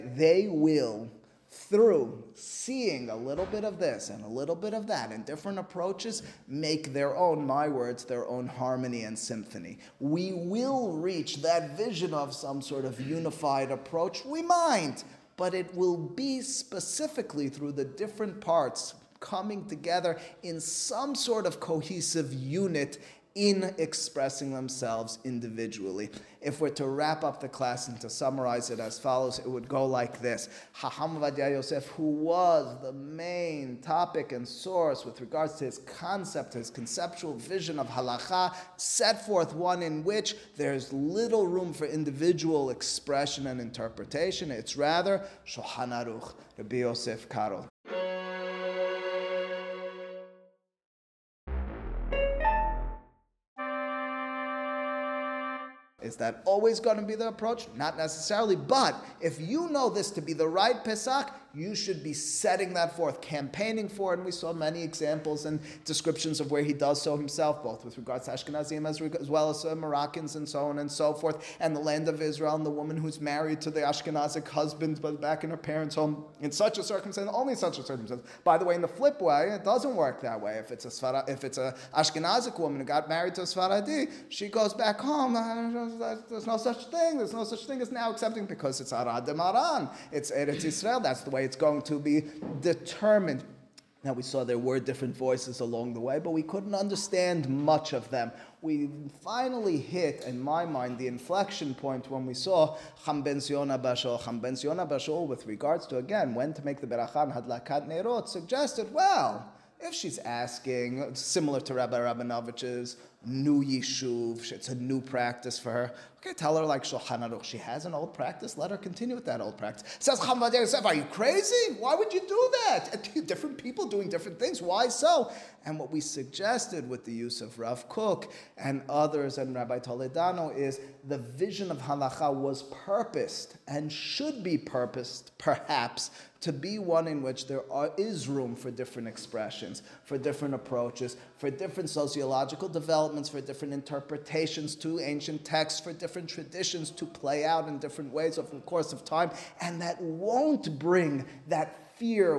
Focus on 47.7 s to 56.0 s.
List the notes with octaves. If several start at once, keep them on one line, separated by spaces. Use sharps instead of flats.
F#3 B4 C#5
C2
A1
E1
C#5
D#5 A5
C4 D5